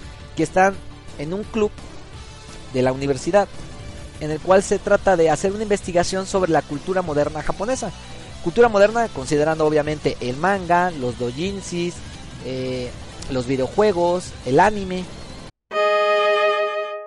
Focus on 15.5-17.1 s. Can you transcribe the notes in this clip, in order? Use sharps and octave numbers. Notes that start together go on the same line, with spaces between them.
G#4 D#5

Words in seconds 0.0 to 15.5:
que están en un club de la universidad, en el cual se trata de hacer una investigación sobre la cultura moderna japonesa. Cultura moderna considerando obviamente el manga, los dojinsis, eh, los videojuegos, el anime,